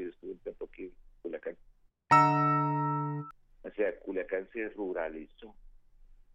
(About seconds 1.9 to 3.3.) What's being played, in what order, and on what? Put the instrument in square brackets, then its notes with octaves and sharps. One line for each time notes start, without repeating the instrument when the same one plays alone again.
[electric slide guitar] D3 D#5 F#5 [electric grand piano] A#5 E6